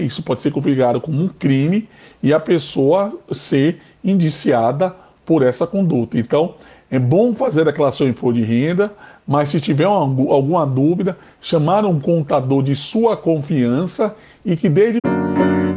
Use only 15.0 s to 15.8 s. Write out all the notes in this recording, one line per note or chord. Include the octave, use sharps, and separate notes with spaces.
F#2 D3 F#3 A#3 D4
F#2 D3 F#3 A#3 D4